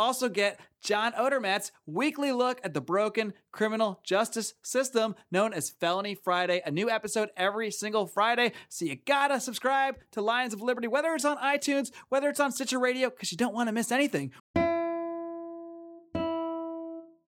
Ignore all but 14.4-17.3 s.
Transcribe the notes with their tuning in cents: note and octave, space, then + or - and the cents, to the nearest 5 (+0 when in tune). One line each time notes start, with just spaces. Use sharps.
E4 +35
E4 -5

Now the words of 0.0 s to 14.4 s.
also get John Odermatt's weekly look at the broken criminal justice system known as Felony Friday. A new episode every single Friday. So you gotta subscribe to Lions of Liberty, whether it's on iTunes, whether it's on Stitcher Radio, because you don't want to miss anything.